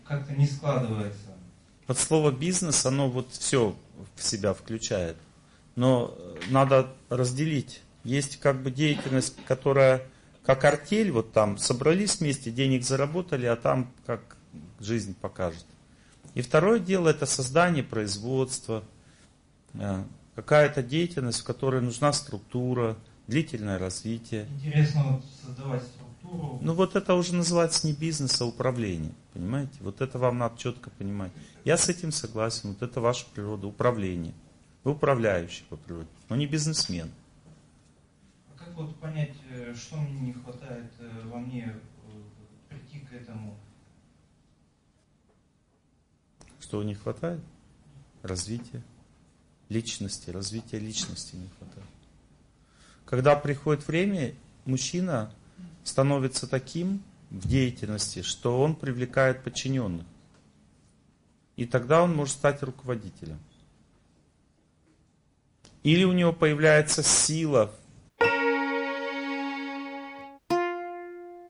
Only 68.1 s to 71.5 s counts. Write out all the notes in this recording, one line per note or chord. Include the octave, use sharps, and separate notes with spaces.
C#4 A#4 E7
F4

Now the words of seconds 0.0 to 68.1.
как-то не складывается. Под слово бизнес, оно вот все в себя включает. Но э, надо разделить. Есть как бы деятельность, которая как артель, вот там собрались вместе, денег заработали, а там как жизнь покажет. И второе дело это создание производства, э, какая-то деятельность, в которой нужна структура, длительное развитие. Интересно вот создавать структуру. Ну вот это уже называется не бизнес, а управление. Понимаете? Вот это вам надо четко понимать. Я с этим согласен. Вот это ваша природа, управление. Вы управляющий по природе, но не бизнесмен вот понять, э, что мне не хватает э, во мне э, прийти к этому? Что не хватает? Развития личности, развития личности не хватает. Когда приходит время, мужчина становится таким в деятельности, что он привлекает подчиненных. И тогда он может стать руководителем. Или у него появляется сила